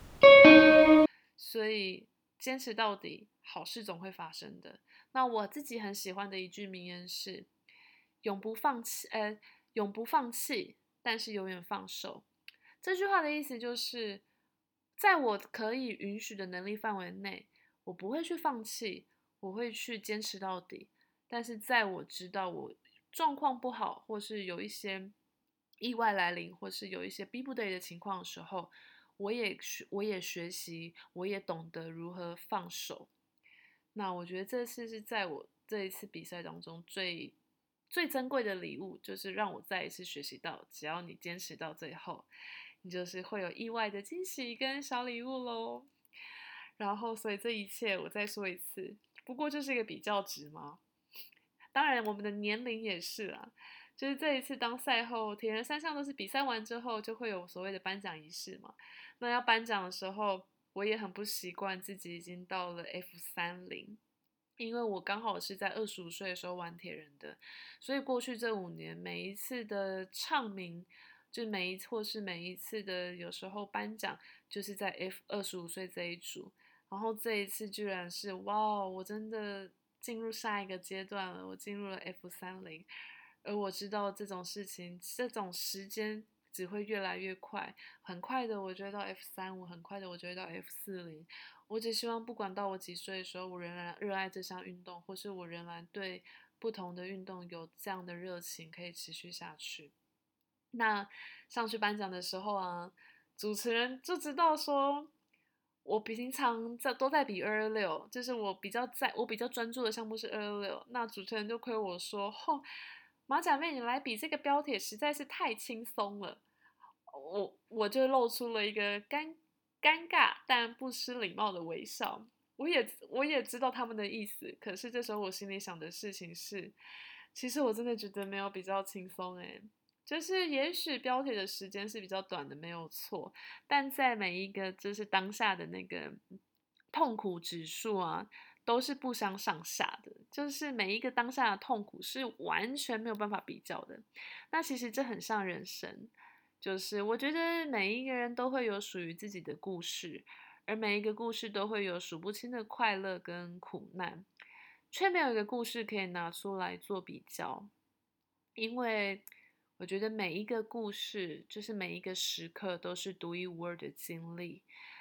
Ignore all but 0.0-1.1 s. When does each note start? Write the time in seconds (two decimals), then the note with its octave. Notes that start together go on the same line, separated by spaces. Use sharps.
0.23 C#5
0.45 D#4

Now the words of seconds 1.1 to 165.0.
所以。坚持到底，好事总会发生的。那我自己很喜欢的一句名言是：“永不放弃，呃，永不放弃，但是永远放手。”这句话的意思就是，在我可以允许的能力范围内，我不会去放弃，我会去坚持到底。但是在我知道我状况不好，或是有一些意外来临，或是有一些逼不得已的情况的时候，我也学，我也学习，我也懂得如何放手。那我觉得这次是在我这一次比赛当中最最珍贵的礼物，就是让我再一次学习到，只要你坚持到最后，你就是会有意外的惊喜跟小礼物喽。然后，所以这一切我再说一次，不过就是一个比较值嘛。当然，我们的年龄也是啊。就是这一次，当赛后铁人三项都是比赛完之后，就会有所谓的颁奖仪式嘛。那要颁奖的时候，我也很不习惯自己已经到了 F 三零，因为我刚好是在二十五岁的时候玩铁人的，所以过去这五年每一次的唱名，就每一次或是每一次的有时候颁奖，就是在 F 二十五岁这一组。然后这一次居然是哇，我真的进入下一个阶段了，我进入了 F 三零。而我知道这种事情，这种时间只会越来越快，很快的，我就会到 F 三五，很快的，我就会到 F 四零。我只希望，不管到我几岁的时候，我仍然热爱这项运动，或是我仍然对不同的运动有这样的热情，可以持续下去。那上去颁奖的时候啊，主持人就知道说，我平常在都在比二二六，就是我比较在我比较专注的项目是二二六。那主持人就亏我说，吼。马甲妹，你来比这个标铁实在是太轻松了，我我就露出了一个尴尴尬但不失礼貌的微笑。我也我也知道他们的意思，可是这时候我心里想的事情是，其实我真的觉得没有比较轻松诶，就是也许标题的时间是比较短的，没有错，但在每一个就是当下的那个痛苦指数啊。都是不相上下的，就是每一个当下的痛苦是完全没有办法比较的。那其实这很像人生，就是我觉得每一个人都会有属于自己的故事，而每一个故事都会有数不清的快乐跟苦难，却没有一个故事可以拿出来做比较。因为我觉得每一个故事，就是每一个时刻都是独一无二的经历。